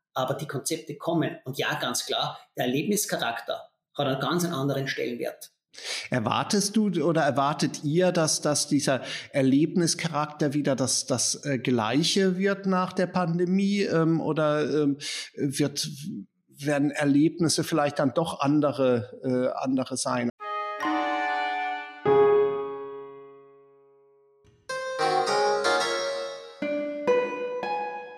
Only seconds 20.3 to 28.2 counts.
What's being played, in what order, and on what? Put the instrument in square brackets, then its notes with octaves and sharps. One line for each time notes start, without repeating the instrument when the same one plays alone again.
[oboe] G#4 [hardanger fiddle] D#5
[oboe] D4 [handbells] D#4 C6 A#6 [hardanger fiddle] G#4 D5 [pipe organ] F#5
[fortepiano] C#3 G#4
[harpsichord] C5
D#3 C4 F#4
C#3 G#3 A#5 D#6
A#3 C#4 D#4 F4 F5 F#5
C#5 E5 A#5
[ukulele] D4
B4
G#5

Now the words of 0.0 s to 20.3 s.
Aber die Konzepte kommen. Und ja, ganz klar, der Erlebnischarakter hat einen ganz anderen Stellenwert. Erwartest du oder erwartet ihr, dass, dass dieser Erlebnischarakter wieder das, das äh, Gleiche wird nach der Pandemie ähm, oder ähm, wird werden Erlebnisse vielleicht dann doch andere äh, andere sein.